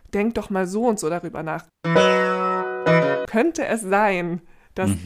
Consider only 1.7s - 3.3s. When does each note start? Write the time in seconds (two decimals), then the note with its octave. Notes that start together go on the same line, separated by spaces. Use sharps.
1.84 E3
1.95 F#3 B4 D#5
2.86 E3 B4 D#5
3.02 C#3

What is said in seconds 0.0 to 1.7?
denk doch mal so und so darüber nach.